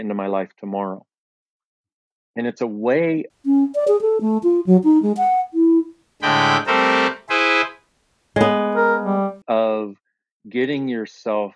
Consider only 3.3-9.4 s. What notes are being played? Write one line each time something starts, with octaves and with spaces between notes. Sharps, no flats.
C#4
D5
G#4
A4
A3
F4
F#3
D#4
G#3
F#5
E4
A2 D3 G#3 G5 B5
G3 A3 C4 A4 A#4 C5
E4 G#4 B4 C5
G#3 B3
A#4
G3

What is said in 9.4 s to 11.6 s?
of getting yourself,